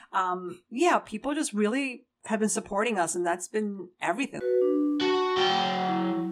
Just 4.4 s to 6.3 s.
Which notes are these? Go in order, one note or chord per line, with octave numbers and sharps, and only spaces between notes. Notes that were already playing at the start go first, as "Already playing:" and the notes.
F#4 B4
D4
F#4 A5
F#3 G5
E4